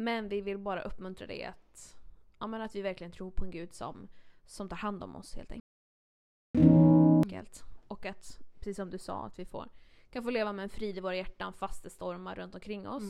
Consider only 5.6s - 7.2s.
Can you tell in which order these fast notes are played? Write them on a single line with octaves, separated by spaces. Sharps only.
B3 D#4 E3 C#4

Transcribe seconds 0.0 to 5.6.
Men vi vill bara uppmuntra dig att, ja, men att vi verkligen tror på en gud som, som tar hand om oss helt Mm.